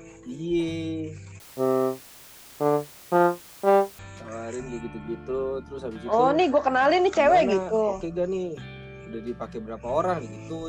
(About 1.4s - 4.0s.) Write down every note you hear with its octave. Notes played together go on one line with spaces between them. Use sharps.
C3
D3
F3
G3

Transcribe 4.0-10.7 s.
tawarin gitu-gitu terus habis itu oh nih gue kenalin nih cewek Gimana? gitu Oke gak nih? Udah dipakai berapa orang gitu?